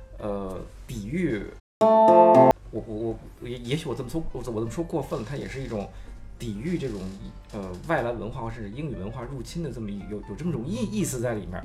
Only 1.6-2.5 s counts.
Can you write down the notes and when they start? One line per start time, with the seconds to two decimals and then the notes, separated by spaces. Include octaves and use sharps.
1.81 A3
2.08 F3
2.34 C3